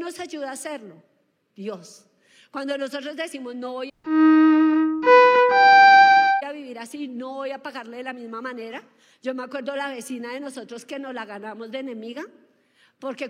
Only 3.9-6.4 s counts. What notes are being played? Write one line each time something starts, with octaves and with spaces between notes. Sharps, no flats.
D#4
B4
G5